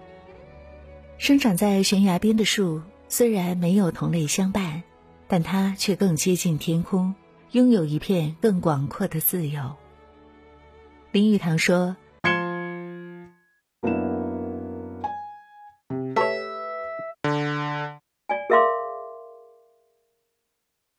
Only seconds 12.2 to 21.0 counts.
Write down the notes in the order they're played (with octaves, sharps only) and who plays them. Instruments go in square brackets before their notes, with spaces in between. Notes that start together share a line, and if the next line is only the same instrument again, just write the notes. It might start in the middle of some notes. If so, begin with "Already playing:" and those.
[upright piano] F3 C6 G#6 C#7 E7 G7
[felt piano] F#2 A#3 B3 D4 E4 E7
G#5
C3
[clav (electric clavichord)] A3 C#5 [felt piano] G4 B4 [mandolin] E5
[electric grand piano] D3
[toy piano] D5 G#5
G#4 A#4 E5 F5 C6 D6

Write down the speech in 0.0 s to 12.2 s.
生长在悬崖边的树，虽然没有同类相伴，但它却更接近天空，拥有一片更广阔的自由。林语堂说。